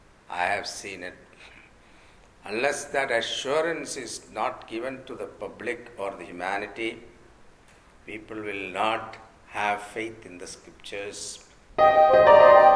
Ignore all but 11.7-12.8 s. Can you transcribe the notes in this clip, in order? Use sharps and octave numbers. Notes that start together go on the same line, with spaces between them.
D#5 G5
G5
C5
D#5
D5 A#5
C5 D#5
G5